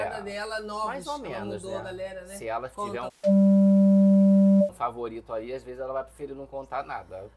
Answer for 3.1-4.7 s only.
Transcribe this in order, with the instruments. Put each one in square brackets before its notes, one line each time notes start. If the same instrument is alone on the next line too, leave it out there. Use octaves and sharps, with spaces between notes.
[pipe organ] G3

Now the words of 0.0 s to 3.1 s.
É, dela, novos, Mais ou menos, mudou né? galera, né? Se ela tiver Contam.